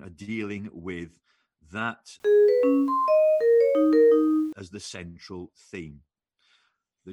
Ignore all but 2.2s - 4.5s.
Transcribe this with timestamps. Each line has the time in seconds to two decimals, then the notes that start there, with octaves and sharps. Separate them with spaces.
2.24 G#4
2.48 B4
2.63 C#4
2.88 C6
3.08 D#5
3.41 A#4
3.60 C#5
3.75 D#4
3.93 A#4
4.12 D#4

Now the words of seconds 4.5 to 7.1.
as the central theme. The